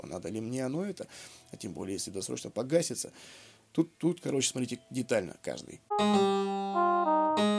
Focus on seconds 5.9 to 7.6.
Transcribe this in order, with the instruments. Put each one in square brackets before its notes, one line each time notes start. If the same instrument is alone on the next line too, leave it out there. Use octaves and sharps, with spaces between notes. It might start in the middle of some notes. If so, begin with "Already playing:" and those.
Already playing: [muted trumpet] G#4
[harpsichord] G#3
[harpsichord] G3 [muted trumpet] G4
[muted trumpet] F4
D#4
[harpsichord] G#3